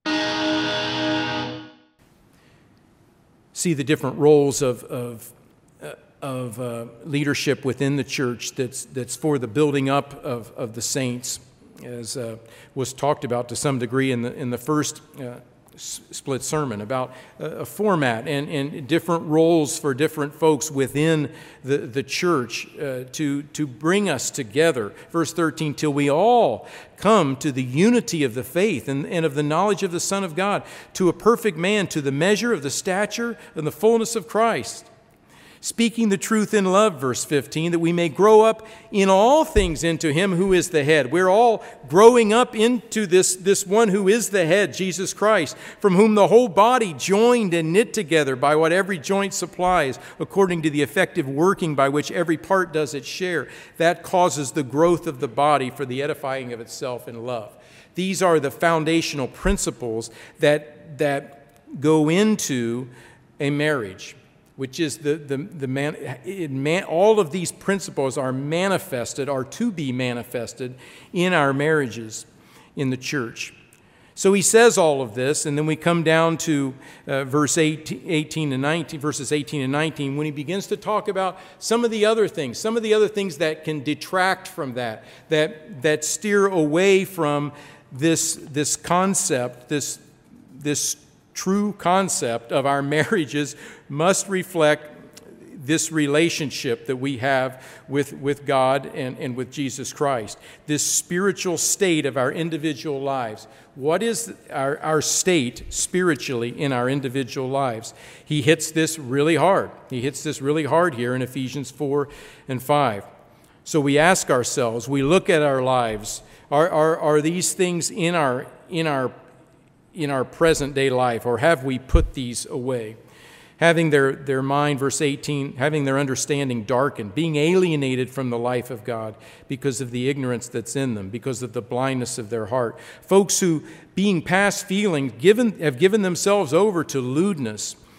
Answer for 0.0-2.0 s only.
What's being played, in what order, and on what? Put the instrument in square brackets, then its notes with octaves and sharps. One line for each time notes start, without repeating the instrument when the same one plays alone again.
[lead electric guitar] B2 G#3 [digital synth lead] D#4